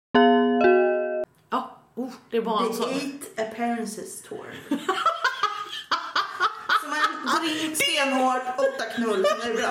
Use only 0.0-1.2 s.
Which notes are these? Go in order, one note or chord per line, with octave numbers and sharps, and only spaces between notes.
B3 G#4 F5
F#4 D#5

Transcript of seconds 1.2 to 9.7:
Ja, oh, det är bara The sån. Eight Appearances Tour. Så man går in stenhårt, åtta knull, sen är det bra.